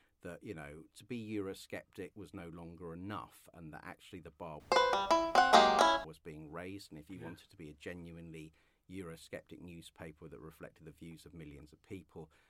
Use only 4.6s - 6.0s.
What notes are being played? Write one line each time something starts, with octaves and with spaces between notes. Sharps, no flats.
B4 C5
G3
E4
C4 F#5
F#3 G#3 A#3 D#4 G4
C#4 E4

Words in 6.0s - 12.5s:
was being raised, and if you wanted to be a genuinely Eurosceptic newspaper that reflected the views of millions of people.